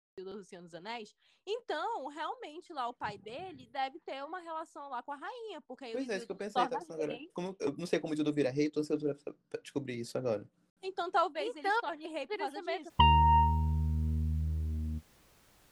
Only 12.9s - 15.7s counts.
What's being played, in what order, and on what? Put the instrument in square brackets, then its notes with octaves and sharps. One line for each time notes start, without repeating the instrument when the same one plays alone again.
[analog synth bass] D#2 [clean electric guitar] A#5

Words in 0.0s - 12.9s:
do Senhor dos Anéis. Então, realmente, lá o pai dele deve ter uma relação lá com a rainha, porque Pois o é, isso que eu pensei. Tá agora. Como, eu não sei como o Isildur vira rei, tô ansioso pra pra descobrir isso agora. Então, talvez ele Então, se torne rei por causa disso.